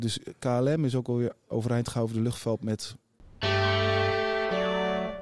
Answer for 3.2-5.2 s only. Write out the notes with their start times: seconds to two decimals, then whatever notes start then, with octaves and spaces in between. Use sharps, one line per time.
3.43 G2 A3 G4
4.51 F#3 D5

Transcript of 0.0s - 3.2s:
Dus KLM is ook alweer overeind gehouden de luchtveld met,